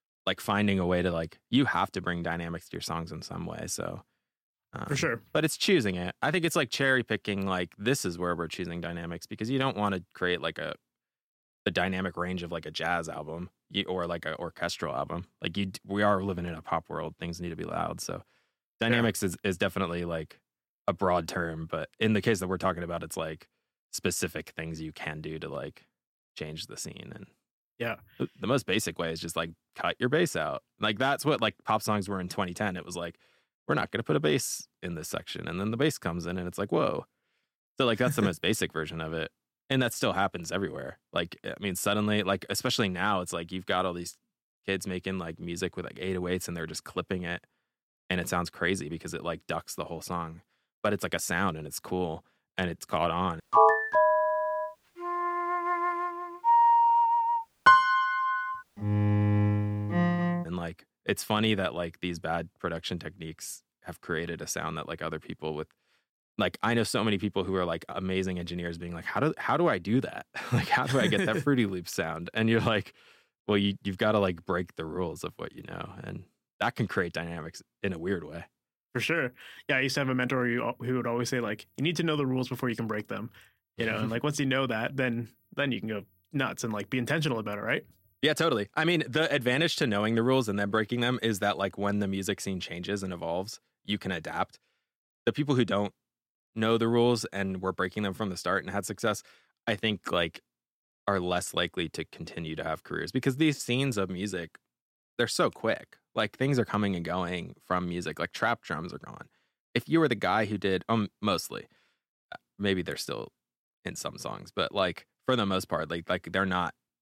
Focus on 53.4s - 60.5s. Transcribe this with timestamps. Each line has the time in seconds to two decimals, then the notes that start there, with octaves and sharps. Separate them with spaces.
53.53 A4 E5 G#5 B5 C#6 D6
53.69 A6
53.92 D#5 B5 G#6
54.97 F4
56.44 A#5
57.66 C6 F#6
58.81 G#2
59.91 F3